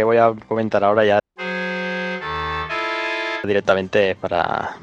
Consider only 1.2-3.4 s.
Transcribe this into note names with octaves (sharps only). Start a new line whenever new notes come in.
F#3 G#4 C5
D#2 D#3 A4
E4 F4 A4 D#5 G#5